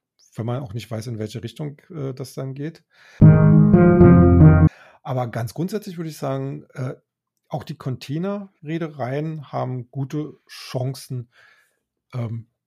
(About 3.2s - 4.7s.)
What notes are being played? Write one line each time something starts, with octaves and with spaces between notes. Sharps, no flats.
G#2 D#3
F3
F2 C3 F3
D#3